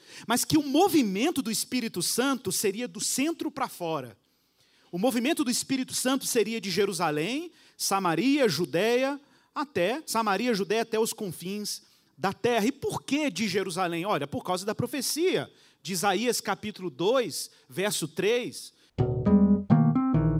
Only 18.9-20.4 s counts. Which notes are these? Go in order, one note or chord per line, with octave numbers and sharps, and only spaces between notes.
D1 B2
E2 G3 G#3
B2 D#3 A3 A#3
C4
A#1 D#3 E3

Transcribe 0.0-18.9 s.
mas que o movimento do Espírito Santo seria do centro para fora. O movimento do Espírito Santo seria de Jerusalém, Samaria, Judéia, até Samaria, Judéia até os confins da terra. E por que de Jerusalém? Olha, por causa da profecia de Isaías capítulo 2, verso 3,